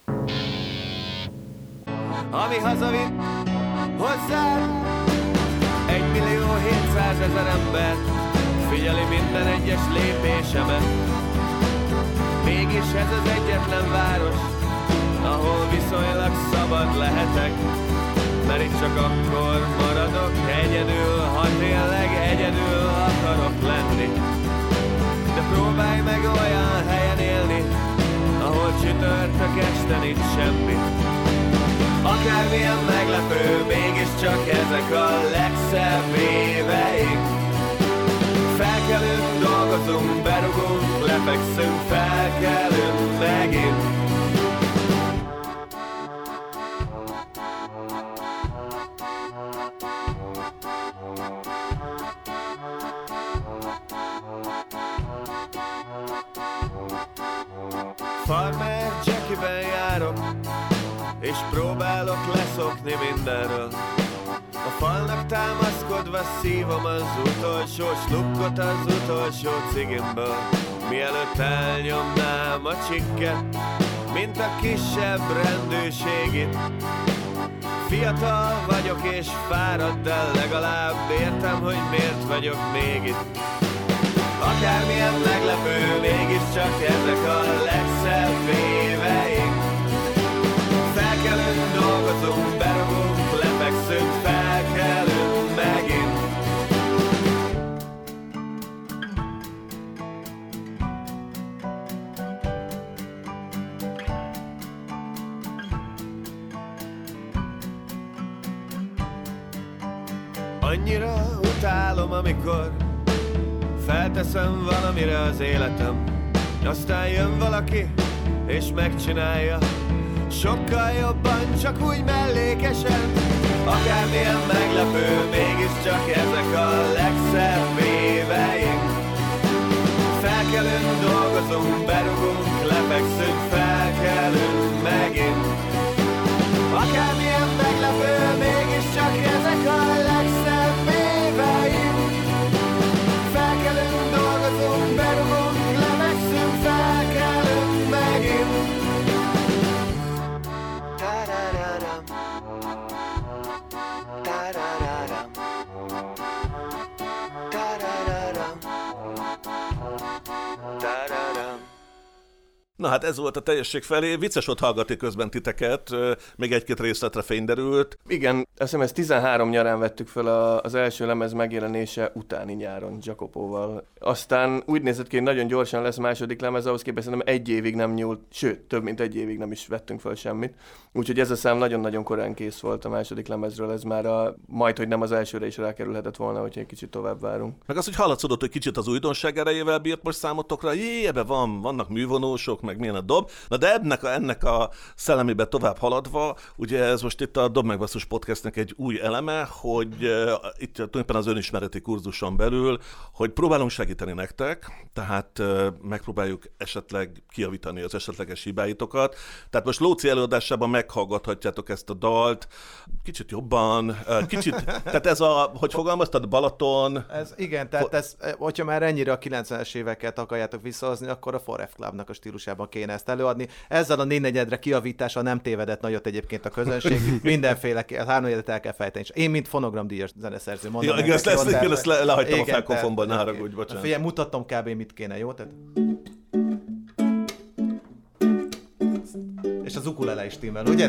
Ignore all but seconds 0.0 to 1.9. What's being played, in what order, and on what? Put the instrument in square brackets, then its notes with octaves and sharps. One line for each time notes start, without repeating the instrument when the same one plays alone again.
[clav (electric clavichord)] C2 A2 C#3
[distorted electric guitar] F#2